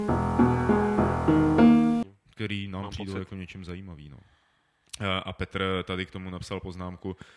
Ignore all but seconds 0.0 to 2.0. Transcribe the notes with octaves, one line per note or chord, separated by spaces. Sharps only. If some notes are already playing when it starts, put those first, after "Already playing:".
Already playing: G#3
E1
B2
G#3
E1
D#3
A#3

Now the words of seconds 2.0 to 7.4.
No. Který nám Mám přijdou pocit. jako něčím zajímavý. No. Eh, a Petr tady k tomu napsal poznámku,